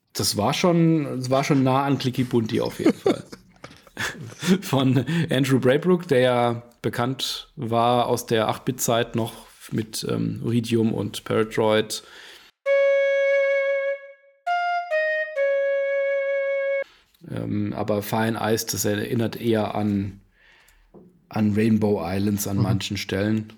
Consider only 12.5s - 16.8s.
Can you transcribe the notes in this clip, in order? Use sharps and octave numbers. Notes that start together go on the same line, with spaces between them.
C#5
F5
D#5
C#5